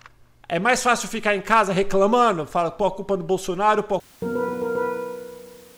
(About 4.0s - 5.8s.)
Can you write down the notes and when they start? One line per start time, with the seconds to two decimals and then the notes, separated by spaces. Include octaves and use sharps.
4.22 F#3 B3 A#4
4.35 B4
4.49 A#4
4.62 A#4
4.75 B4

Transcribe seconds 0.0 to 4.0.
É mais fácil ficar em casa reclamando, fala, pô, a culpa no Bolsonaro, pô, a